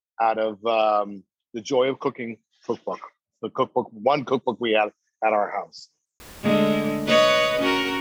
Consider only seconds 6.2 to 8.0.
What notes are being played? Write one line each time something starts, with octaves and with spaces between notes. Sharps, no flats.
D3 G#3 A3
B4 C#5 D#5
C#4 F#4 A#4